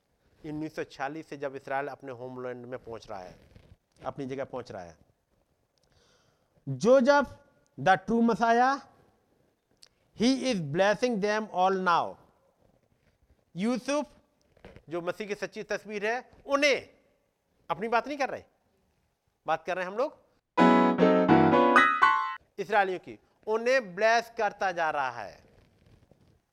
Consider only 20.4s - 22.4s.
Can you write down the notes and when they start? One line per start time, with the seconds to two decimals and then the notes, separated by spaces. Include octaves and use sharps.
20.57 F#3 G#3 B3 C#4 E4 B4
20.98 F#3 C4 D#4 A4
21.28 G2 E3 A#3 E4 F#4 F#5
21.51 B3 C#4 D4 F4 B4 C#5
21.76 D#6 E6 F#6 G#6 A#6 B6
22.02 A5 C6 C#6 F#6 B6